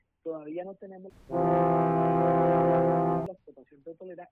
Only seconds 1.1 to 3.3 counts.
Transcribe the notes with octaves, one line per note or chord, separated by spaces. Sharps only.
C3 E3 F3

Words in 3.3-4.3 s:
la explotación petrolera